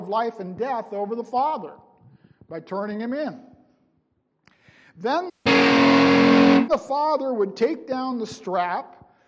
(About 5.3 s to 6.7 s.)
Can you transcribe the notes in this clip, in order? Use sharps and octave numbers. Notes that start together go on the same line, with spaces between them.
A#3 C#4